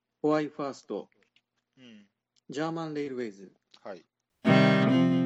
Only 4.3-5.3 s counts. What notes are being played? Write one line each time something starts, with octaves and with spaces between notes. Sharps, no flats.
C3 D#3 G3
F3 C4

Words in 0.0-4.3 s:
ホワイファースト、うん。ジャーマンレイルウェイズ、はい。